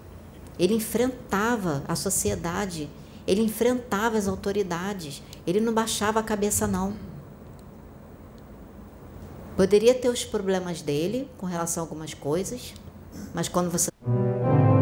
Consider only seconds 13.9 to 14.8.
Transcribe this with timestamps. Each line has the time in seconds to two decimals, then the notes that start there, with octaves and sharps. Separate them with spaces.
14.03 B2 G3
14.43 G#2 B2 D3 E3 C4